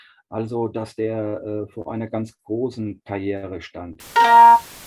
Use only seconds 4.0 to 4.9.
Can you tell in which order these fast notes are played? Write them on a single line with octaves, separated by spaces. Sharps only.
A#4 C4 A#3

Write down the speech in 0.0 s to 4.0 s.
also dass der äh, vor einer ganz großen Karriere stand.